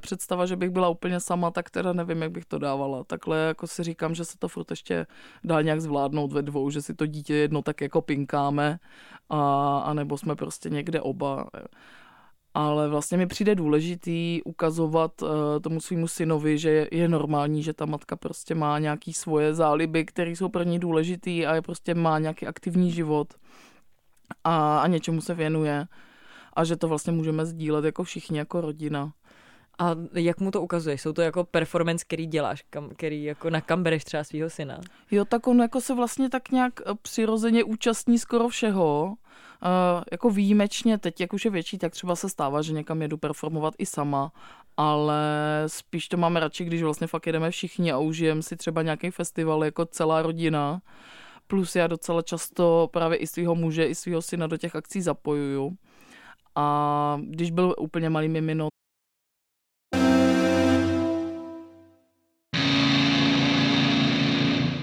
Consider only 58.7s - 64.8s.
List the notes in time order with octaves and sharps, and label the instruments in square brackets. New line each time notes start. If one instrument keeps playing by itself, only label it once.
[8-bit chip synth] F#2 C4 [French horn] E4
[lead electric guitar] E2 C#3